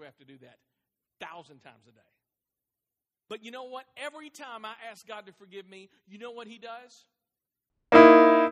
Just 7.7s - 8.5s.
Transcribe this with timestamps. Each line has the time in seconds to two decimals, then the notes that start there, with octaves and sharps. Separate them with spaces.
7.92 A#3 D#4 E4